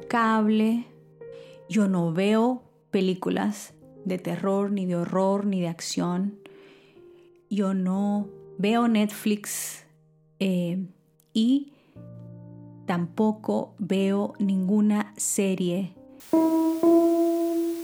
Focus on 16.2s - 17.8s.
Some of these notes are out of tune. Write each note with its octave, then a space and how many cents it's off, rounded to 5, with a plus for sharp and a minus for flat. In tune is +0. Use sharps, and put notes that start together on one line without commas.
E4 -35
E4 +35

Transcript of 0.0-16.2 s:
cable, yo no veo películas de terror, ni de horror, ni de acción. Yo no veo Netflix eh, y tampoco veo ninguna serie